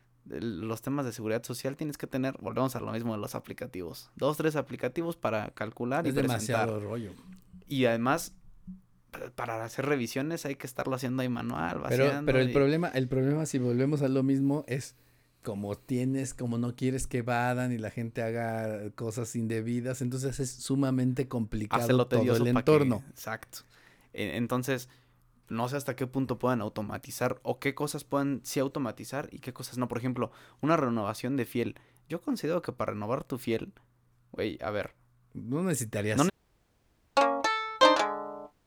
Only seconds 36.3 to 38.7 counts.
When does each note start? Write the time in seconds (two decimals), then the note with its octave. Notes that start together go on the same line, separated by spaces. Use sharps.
37.17 A#3 C#4
37.44 A4
37.81 D4 D#4 C5
37.96 D3 G#3